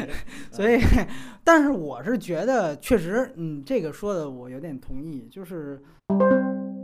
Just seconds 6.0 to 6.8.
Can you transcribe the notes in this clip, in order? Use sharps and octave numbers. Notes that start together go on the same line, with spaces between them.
G3
C5
C4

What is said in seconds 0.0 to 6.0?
所以，但是我是觉得，确实，嗯，这个说的我有点同意，就是，